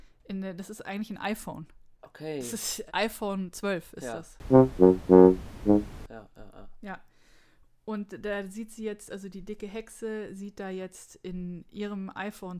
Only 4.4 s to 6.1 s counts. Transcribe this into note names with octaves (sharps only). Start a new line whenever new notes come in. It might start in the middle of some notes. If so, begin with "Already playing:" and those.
C3
F#2
F#2
G#2